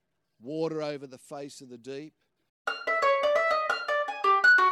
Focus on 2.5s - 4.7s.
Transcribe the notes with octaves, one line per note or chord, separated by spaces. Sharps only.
F6
E5
C#5
D5
E5
D#5
F6
D5
G#5
G4
F#6
F#4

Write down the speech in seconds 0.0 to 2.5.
water over the face of the deep,